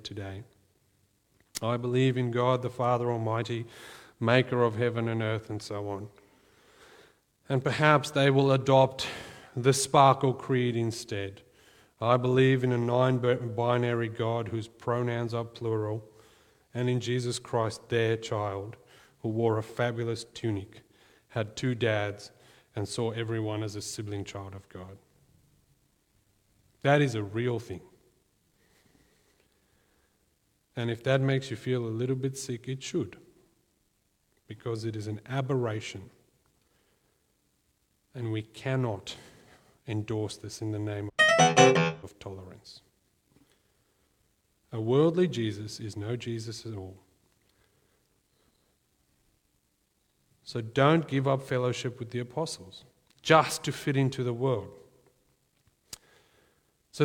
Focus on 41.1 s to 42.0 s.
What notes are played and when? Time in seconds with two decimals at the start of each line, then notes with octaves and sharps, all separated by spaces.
41.19 D#5
41.29 E5
41.39 E2 F#5
41.57 C3 E3 F#5
41.76 E2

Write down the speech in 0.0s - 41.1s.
today. I believe in God the Father Almighty, maker of heaven and earth, and so on. And perhaps they will adopt the Sparkle Creed instead. I believe in a nine binary God whose pronouns are plural, and in Jesus Christ, their child, who wore a fabulous tunic, had two dads, and saw everyone as a sibling child of God. That is a real thing. And if that makes you feel a little bit sick, it should, because it is an aberration and we cannot endorse this in the name